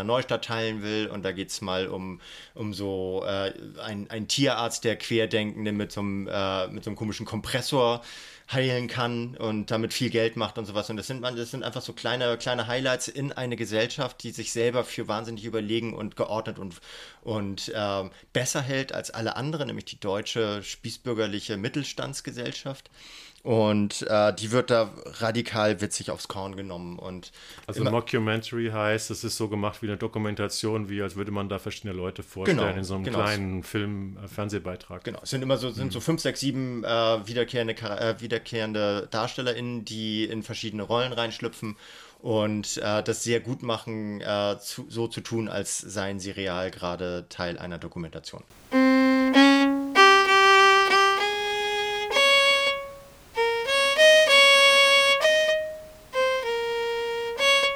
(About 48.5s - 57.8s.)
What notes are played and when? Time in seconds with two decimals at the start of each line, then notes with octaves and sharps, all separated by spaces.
48.72 C4
49.34 C#4
49.96 G4
50.27 G4
50.88 G4
51.19 G#4
52.12 C#5
53.36 A#4
53.67 C#5
53.98 D#5
54.28 C#5
55.22 D#5
56.14 C5
56.45 A#4
57.38 C#5